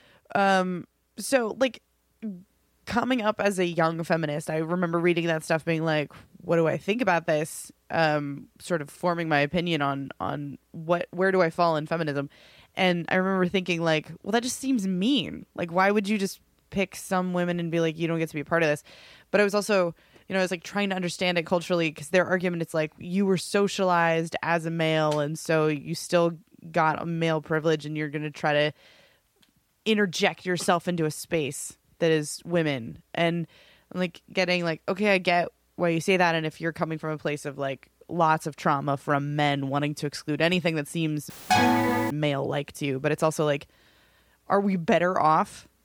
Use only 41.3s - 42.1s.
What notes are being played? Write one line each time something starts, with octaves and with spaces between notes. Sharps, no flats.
A2 B3 F#5 G#5